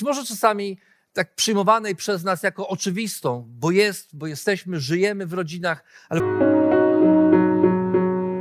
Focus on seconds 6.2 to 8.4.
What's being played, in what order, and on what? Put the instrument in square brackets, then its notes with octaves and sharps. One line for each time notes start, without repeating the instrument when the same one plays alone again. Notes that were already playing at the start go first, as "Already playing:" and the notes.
Already playing: [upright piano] G#2 F#4
[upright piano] C#4 [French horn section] D#4
[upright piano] F#4
F#3
F#3
F#3
F#3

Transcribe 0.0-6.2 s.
może czasami tak przyjmowanej przez nas jako oczywistą, bo jest, bo jesteśmy, żyjemy w rodzinach, ale